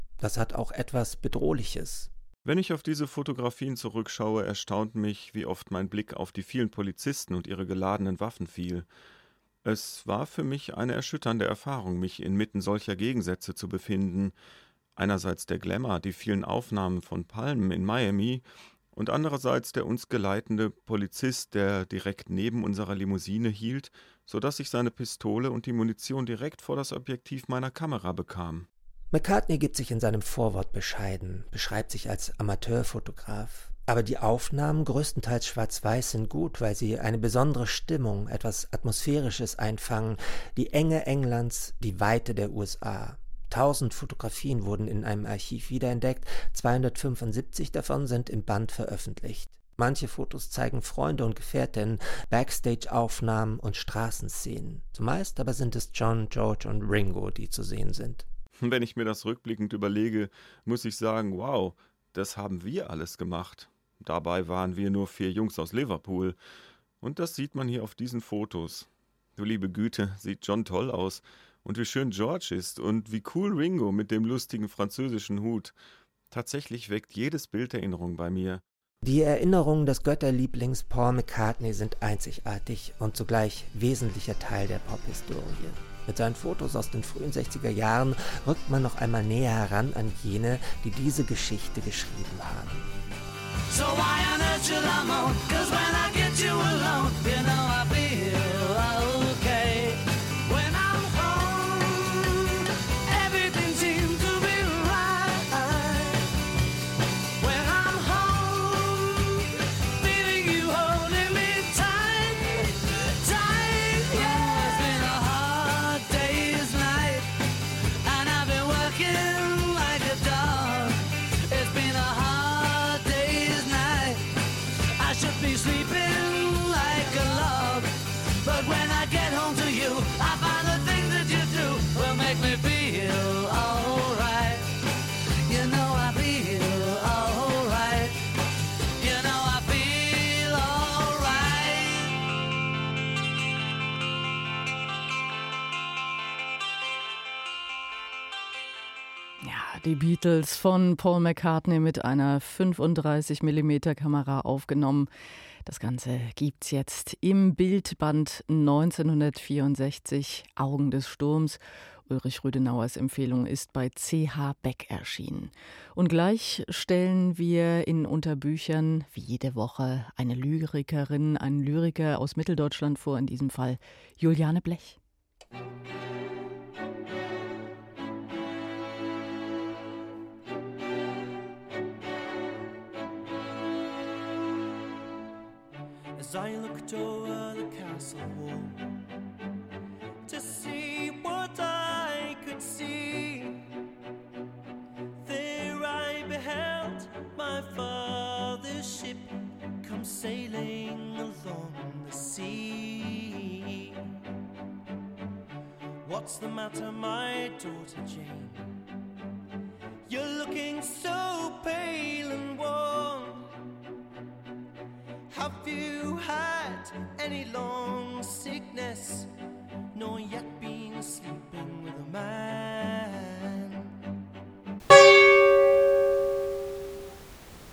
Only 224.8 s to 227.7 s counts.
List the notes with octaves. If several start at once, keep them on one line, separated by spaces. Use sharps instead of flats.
G4 C#5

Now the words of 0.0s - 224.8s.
Das hat auch etwas Bedrohliches, wenn ich auf diese Fotografien zurückschaue, erstaunt mich, wie oft mein Blick auf die vielen Polizisten und ihre geladenen Waffen fiel. Es war für mich eine erschütternde Erfahrung, mich inmitten solcher Gegensätze zu befinden. Einerseits der Glamour, die vielen Aufnahmen von Palmen in Miami, und andererseits der uns geleitende Polizist, der direkt neben unserer Limousine hielt, so dass ich seine Pistole und die Munition direkt vor das Objektiv meiner Kamera bekam. McCartney gibt sich in seinem Vorwort bescheiden, beschreibt sich als Amateurfotograf. Aber die Aufnahmen, größtenteils schwarz-weiß, sind gut, weil sie eine besondere Stimmung, etwas Atmosphärisches einfangen, die Enge Englands, die Weite der USA. Tausend Fotografien wurden in einem Archiv wiederentdeckt, 275 davon sind im Band veröffentlicht. Manche Fotos zeigen Freunde und Gefährtinnen, Backstage-Aufnahmen und Straßenszenen. Zumeist aber sind es John, George und Ringo, die zu sehen sind. Wenn ich mir das rückblickend überlege, muss ich sagen, wow, das haben wir alles gemacht. Dabei waren wir nur vier Jungs aus Liverpool. Und das sieht man hier auf diesen Fotos. Du liebe Güte, sieht John toll aus. Und wie schön George ist und wie cool Ringo mit dem lustigen französischen Hut. Tatsächlich weckt jedes Bild Erinnerung bei mir. Die Erinnerungen des Götterlieblings Paul McCartney sind einzigartig und zugleich wesentlicher Teil der Pophistorie. Mit seinen Fotos aus den frühen 60er Jahren rückt man noch einmal näher heran an jene, die diese Geschichte geschrieben haben. So why on earth should I moan? Cause when I get you alone, you know I feel okay. Die Beatles von Paul McCartney mit einer 35 mm Kamera aufgenommen. Das Ganze gibt's jetzt im Bildband 1964 Augen des Sturms. Ulrich Rüdenauers Empfehlung ist bei CH Beck erschienen. Und gleich stellen wir in Unterbüchern wie jede Woche eine Lyrikerin, einen Lyriker aus Mitteldeutschland vor, in diesem Fall Juliane Blech. As I looked over the castle wall to see what I could see. There I beheld my father's ship come sailing along the sea. What's the matter, my daughter Jane? You're looking so pale and worn. Have you had any long sickness, nor yet been sleeping with a man?